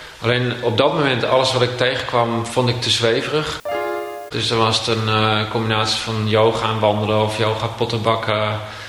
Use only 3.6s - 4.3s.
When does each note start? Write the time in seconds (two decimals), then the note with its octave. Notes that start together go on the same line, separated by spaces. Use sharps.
3.65 D5
3.68 F5
3.71 G#4
3.75 F4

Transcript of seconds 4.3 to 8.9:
Dus dan was het een combinatie van yoga en wandelen of yoga pottenbakken.